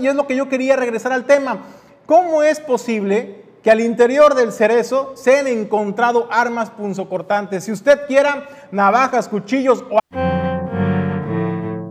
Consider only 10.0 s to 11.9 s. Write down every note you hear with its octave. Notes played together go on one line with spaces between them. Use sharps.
F2 D3 F#3 C4
G2 D3 F#3 A#3
A2 F3 A3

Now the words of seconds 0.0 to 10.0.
y es lo que yo quería regresar al tema. ¿Cómo es posible que al interior del cerezo se han encontrado armas punzocortantes. Si usted quiera navajas, cuchillos o